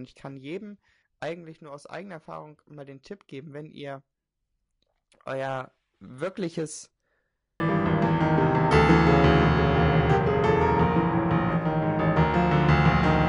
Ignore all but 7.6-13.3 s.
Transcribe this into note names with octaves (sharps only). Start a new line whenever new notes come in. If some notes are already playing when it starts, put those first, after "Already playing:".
Already playing: G#1 E3 D5
G2
G#1
E2
D#3
C3
E2
D2 A4
E3
C#3
D2
E1
C#3
D#2
E1
F#1 G4
C#3 G#4
E2 A4
F#1 A#4
A#1
E3
A2
A#1
A1
D#3
G#2
A1
D2 A#4
F3
D3
D2
A#1
D#3